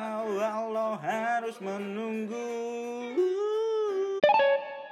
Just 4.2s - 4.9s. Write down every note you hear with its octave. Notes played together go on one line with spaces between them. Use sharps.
D5
G#5
A5
C#5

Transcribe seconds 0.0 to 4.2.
Walau harus menunggu.